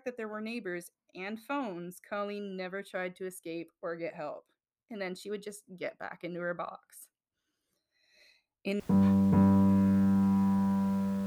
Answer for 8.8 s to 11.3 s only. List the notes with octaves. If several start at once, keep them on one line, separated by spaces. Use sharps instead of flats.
G2
G2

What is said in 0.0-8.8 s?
that there were neighbors and phones, Colleen never tried to escape or get help. And then she would just get back into her box. In